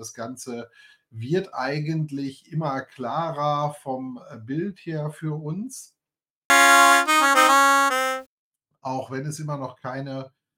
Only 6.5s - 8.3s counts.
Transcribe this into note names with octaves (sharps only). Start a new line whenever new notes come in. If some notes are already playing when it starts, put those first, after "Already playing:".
Already playing: C#4 F4
D#4
C#4
C4 D#4
C#4
C4